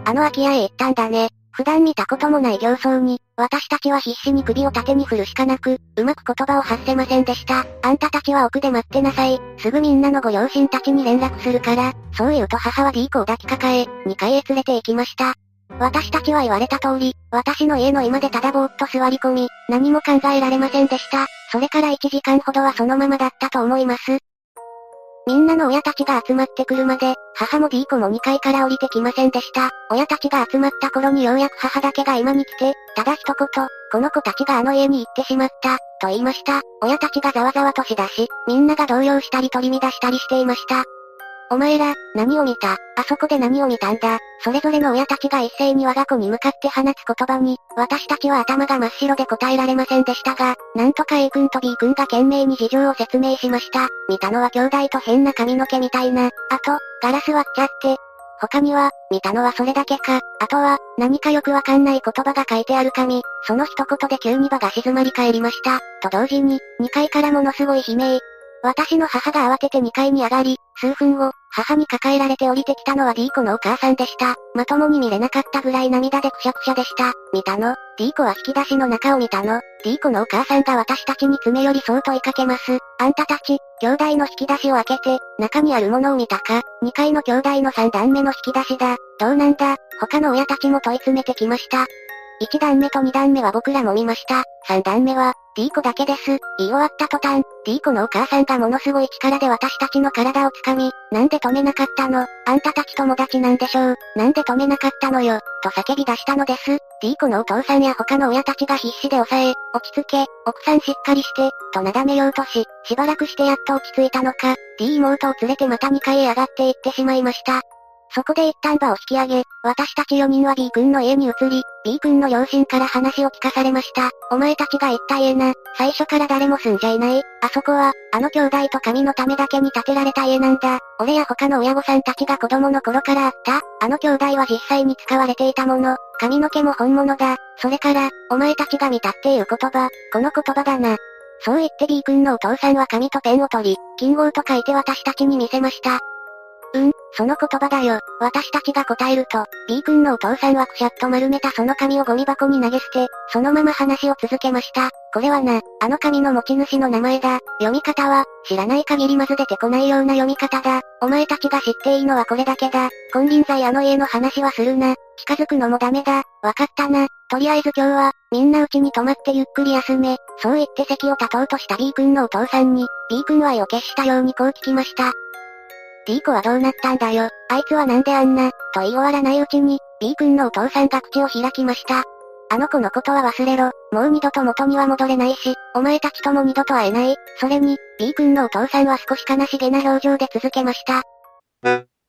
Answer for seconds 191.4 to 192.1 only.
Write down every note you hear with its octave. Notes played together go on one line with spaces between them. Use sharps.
B2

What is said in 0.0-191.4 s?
あの空き家へ行ったんだね。普段見たこともない形相に、私たちは必死に首を縦に振るしかなく、うまく言葉を発せませんでした。あんたたちは奥で待ってなさい。すぐみんなのご両親たちに連絡するから。そう言うと母は D 子を抱きかかえ、2階へ連れて行きました。私たちは言われた通り、私の家の居間でただぼーっと座り込み、何も考えられませんでした。それから1時間ほどはそのままだったと思います。みんなの親たちが集まってくるまで、母も D 子も2階から降りてきませんでした。親たちが集まった頃にようやく母だけが今に来て、ただ一言、この子たちがあの家に行ってしまった、と言いました。親たちがざわざわとしだし、みんなが動揺したり取り乱したりしていました。お前ら、何を見た？あそこで何を見たんだ？それぞれの親たちが一斉に我が子に向かって放つ言葉に、私たちは頭が真っ白で答えられませんでしたが、なんとか A 君と B 君が懸命に事情を説明しました。見たのは兄弟と変な髪の毛みたいな。あと、ガラス割っちゃって。他には、見たのはそれだけか。あとは、何かよくわかんない言葉が書いてある紙。その一言で急に場が静まり返りました。と同時に、2階からものすごい悲鳴。私の母が慌てて2階に上がり、数分後、母に抱えられて降りてきたのは D 子のお母さんでした。まともに見れなかったぐらい涙でくしゃくしゃでした。見たの ?D 子は引き出しの中を見たの ?D 子のお母さんが私たちに詰め寄りそう問いかけます。あんたたち、兄弟の引き出しを開けて、中にあるものを見たか ?2 階の兄弟の3段目の引き出しだ。どうなんだ？他の親たちも問い詰めてきました。1段目と2段目は僕らも見ました。3段目は、D 子だけです。言い終わった途端、D 子のお母さんがものすごい力で私たちの体を掴み、なんで止めなかったの？あんたたち友達なんでしょう？なんで止めなかったのよ？と叫び出したのです。D 子のお父さんや他の親たちが必死で抑え、落ち着け、奥さんしっかりして、となだめようとし、しばらくしてやっと落ち着いたのか、D 妹を連れてまた2階へ上がっていってしまいました。そこで一旦場を引き上げ、私たち4人は B 君の家に移り、B 君の両親から話を聞かされました。お前たちが行った家な、最初から誰も住んじゃいない。あそこは、あの兄弟と神のためだけに建てられた家なんだ。俺や他の親御さんたちが子供の頃からあった。あの兄弟は実際に使われていたもの。髪の毛も本物だ。それから、お前たちが見たっていう言葉、この言葉だな。そう言って B 君のお父さんは紙とペンを取り、金号と書いて私たちに見せました。うん、その言葉だよ。私たちが答えると、B 君のお父さんはくしゃっと丸めたその紙をゴミ箱に投げ捨て、そのまま話を続けました。これはな、あの紙の持ち主の名前だ。読み方は、知らない限りまず出てこないような読み方だ。お前たちが知っていいのはこれだけだ。金輪際あの家の話はするな。近づくのもダメだ。わかったな。とりあえず今日は、みんな家に泊まってゆっくり休め。そう言って席を立とうとした B 君のお父さんに、B 君は意を消したようにこう聞きました。D 子はどうなったんだよ。あいつはなんであんな、と言い終わらないうちに、B 君のお父さんが口を開きました。あの子のことは忘れろ。もう二度と元には戻れないし、お前たちとも二度と会えない。それに、B 君のお父さんは少し悲しげな表情で続けました。